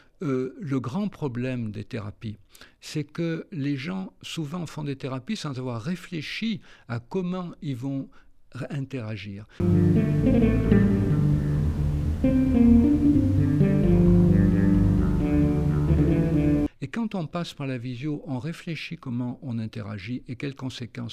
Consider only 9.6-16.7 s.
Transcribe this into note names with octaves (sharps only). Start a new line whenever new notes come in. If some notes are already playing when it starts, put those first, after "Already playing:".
Already playing: G2 F3
D3
D3 A3
A1
C4
A#3
A1 A3
A1
G3
G2
D3
D2
E1
D2
E1
D2 C4
E1
A#3
E1
D4
D2
D4
G2 C4
D3
D3 G3
G1 F3
G1
G2
G2
G1
D2
D3
D2
D2
D2 E3
D3
D2 E3
D2 D3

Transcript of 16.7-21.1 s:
Et quand on passe par la visio, on réfléchit comment on interagit et quelles conséquences